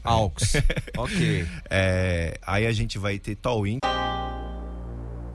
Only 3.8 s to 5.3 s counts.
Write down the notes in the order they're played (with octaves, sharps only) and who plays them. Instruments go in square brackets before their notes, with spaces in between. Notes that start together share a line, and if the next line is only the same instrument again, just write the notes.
[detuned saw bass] A#1 [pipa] G#3 C4 G4